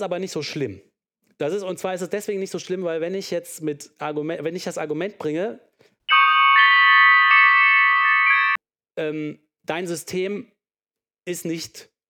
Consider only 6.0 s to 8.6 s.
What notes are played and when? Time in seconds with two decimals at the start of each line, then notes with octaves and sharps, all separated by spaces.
6.09 C#6 D#6 G6 C#7 E7 F#7
6.56 A6 B6 G7
7.31 D6 C#7 E7
8.05 A6
8.26 G#6 D7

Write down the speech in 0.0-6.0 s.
aber nicht so schlimm. Das ist, und zwar ist es deswegen nicht so schlimm, weil wenn ich jetzt mit Argument, wenn ich das Argument bringe,